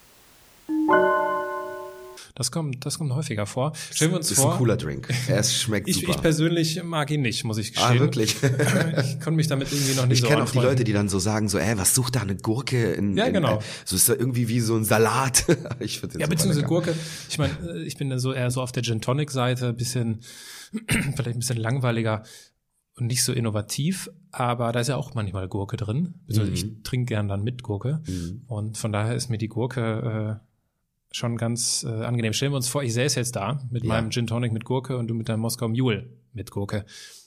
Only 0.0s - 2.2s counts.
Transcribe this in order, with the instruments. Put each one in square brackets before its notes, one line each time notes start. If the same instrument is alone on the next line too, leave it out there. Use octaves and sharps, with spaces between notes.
[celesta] D#4
[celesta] F#4 D5 D#5 [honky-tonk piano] A5 C6 F#6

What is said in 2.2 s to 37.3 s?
Das kommt, das kommt häufiger vor. Stellen wir uns ist vor. ein cooler Drink. Er schmeckt ich, super. ich persönlich mag ihn nicht, muss ich gestehen. ah, wirklich? Ich konnte mich damit irgendwie noch nicht Ich so kenne auch die. Leute, die dann so sagen, so, ey, was sucht da eine Gurke in, Ja, in genau. äh, so ist da irgendwie wie so ein Salat. ich finde Ja, beziehungsweise lecker. Gurke. Ich meine, äh, ich bin dann so eher so auf der Gin Tonic Seite, bisschen, vielleicht ein bisschen langweiliger und nicht so innovativ, aber da ist ja auch manchmal Gurke drin. Beziehungsweise ich trinke gern dann mit Gurke. Mhm. Und von daher ist mir die Gurke äh, schon ganz äh, angenehm. Stellen wir uns vor, ich säße jetzt da mit Ja. meinem Gin Tonic mit Gurke und du mit deinem Moskau Mule mit Gurke.